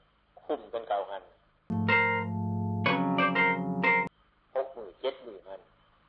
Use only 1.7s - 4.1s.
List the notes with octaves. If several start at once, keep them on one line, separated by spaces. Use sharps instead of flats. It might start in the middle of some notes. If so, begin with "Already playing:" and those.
Already playing: G#2 F3 A3
A#4 C5
F2 C#3 F#3 B4 C#5
C5 D5
A#4 C5
A#4 C5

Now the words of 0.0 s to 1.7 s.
คุ้มกันเก่าหัน